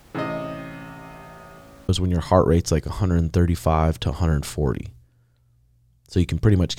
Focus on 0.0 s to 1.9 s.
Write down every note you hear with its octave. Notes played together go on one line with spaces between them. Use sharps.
A1 C3 D#5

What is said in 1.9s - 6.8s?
is when your heart rate's like 135 to 140. So you can pretty much